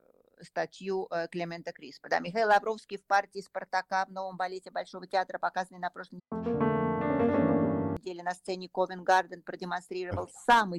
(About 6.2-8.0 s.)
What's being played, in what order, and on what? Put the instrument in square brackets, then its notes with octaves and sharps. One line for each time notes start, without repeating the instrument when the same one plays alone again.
[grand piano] F2 A3
A#3
D3
A3
F2
D3 D4
C#4
G2 A#3
D4
A3 C#4
E3
A#3 D4
G2